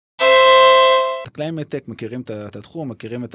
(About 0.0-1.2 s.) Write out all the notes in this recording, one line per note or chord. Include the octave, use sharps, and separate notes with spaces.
C5 E5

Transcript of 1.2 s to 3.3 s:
climate tech מכירים את התחום מכירים את